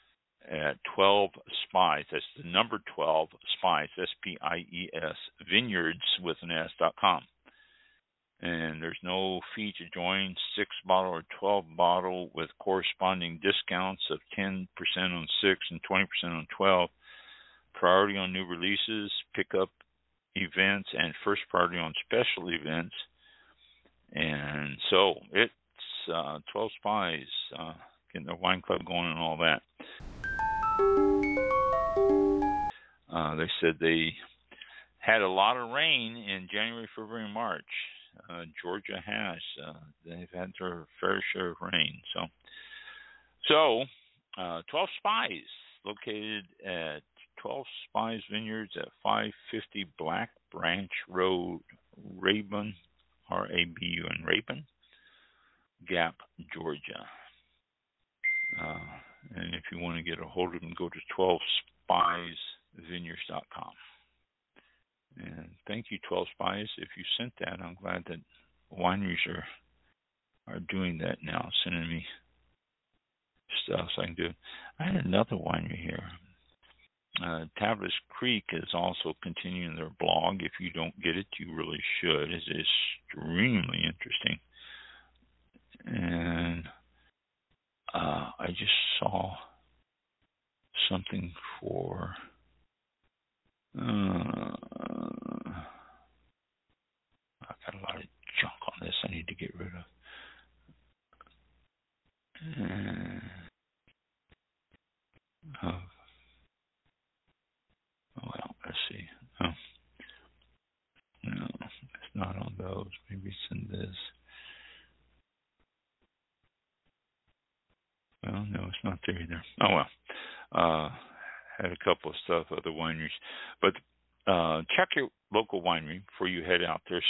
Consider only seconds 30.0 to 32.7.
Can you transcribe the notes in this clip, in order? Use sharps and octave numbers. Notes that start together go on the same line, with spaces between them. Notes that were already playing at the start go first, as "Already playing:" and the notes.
G6
A5
E6
G4
D4
C#7
C5
C#6
E5
G4
D4
G#5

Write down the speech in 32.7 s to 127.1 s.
Uh, they said they had a lot of rain in January, February, and March. Uh, Georgia has. Uh, they've had their fair share of rain. So, so uh, 12 Spies located at 12 Spies Vineyards at 550 Black Branch Road, Rabun, R-A-B-U-N, Rabun. Gap, Georgia. Uh, and if you want to get a hold of them, go to 12spiesvineyards.com. And thank you, 12 Spies. If you sent that, I'm glad that wineries are are doing that now, sending me stuff so I can do. I had another winery here. Uh, Creek is also continuing their blog. If you don't get it, you really should. It's extremely interesting. And uh, I just saw something for uh, I've got a lot of junk on this I need to get rid of. Uh, oh. oh well, let's see. Oh. No, it's not on those. Maybe it's in this. Well, no, it's not there either. Oh well. Uh, had a couple of stuff, other wineries, but uh, check your local winery before you head out there.